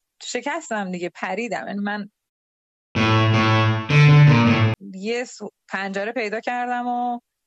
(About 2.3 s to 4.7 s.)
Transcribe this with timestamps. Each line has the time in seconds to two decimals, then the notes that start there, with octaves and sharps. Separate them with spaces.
2.96 A2
3.34 A2
3.90 D3
4.08 D3
4.27 A#2
4.47 A2